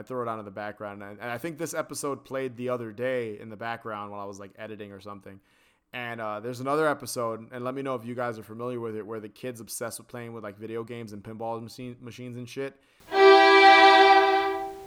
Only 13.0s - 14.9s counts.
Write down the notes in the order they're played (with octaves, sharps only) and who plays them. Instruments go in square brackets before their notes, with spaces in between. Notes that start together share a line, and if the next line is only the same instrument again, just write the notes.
[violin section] E4 G4 G5